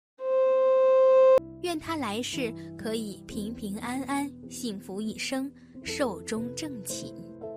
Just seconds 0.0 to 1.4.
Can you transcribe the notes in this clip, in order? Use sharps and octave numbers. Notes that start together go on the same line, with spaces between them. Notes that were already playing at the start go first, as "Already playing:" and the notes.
C5